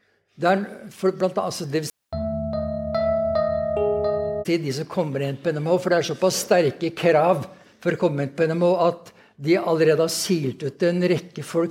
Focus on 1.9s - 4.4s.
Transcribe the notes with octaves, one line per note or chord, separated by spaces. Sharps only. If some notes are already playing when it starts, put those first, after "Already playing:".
E2 D#3 A3 E5
D#5
E5
D#5
G#4
D#5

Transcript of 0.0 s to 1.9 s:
Altså, Dvs.